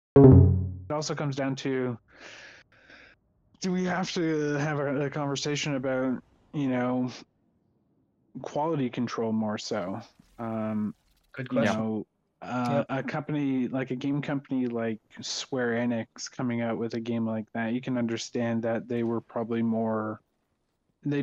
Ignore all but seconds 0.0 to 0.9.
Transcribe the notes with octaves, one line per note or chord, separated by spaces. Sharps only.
C#3
C3
F#2